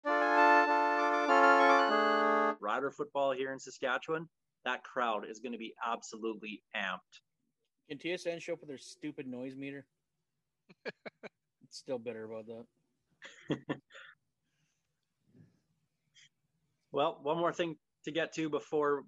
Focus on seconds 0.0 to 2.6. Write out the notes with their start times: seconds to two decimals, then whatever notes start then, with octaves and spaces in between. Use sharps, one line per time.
0.05 D4 F4 A4 D5
0.21 G#5
0.37 A5
0.66 D4 F4 A4
0.98 D6
1.13 D6
1.28 C#4 F4 A4 F6
1.43 F6
1.59 C#6
1.69 D6
1.78 F#6
1.89 A3 D4 G#4